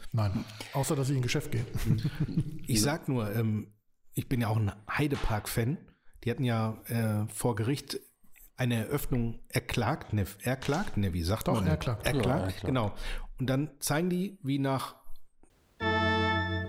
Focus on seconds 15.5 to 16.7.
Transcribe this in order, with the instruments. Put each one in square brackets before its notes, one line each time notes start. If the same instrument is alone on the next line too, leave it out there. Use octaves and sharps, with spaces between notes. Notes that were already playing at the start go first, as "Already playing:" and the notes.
[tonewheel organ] F#2 E4 [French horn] A3 [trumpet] A4 [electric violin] A6